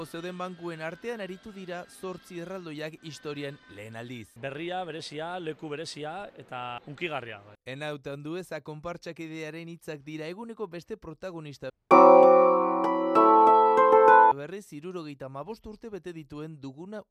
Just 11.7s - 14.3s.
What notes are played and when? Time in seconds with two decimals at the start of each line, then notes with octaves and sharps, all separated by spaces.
11.91 F#3 C4 E4 D6
12.23 D6
12.84 B5
13.15 A3 E4 E5
13.47 E5
13.77 C5
13.92 A4
14.08 B4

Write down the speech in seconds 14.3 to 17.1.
berrez irurogeita mabost urte bete dituen duguna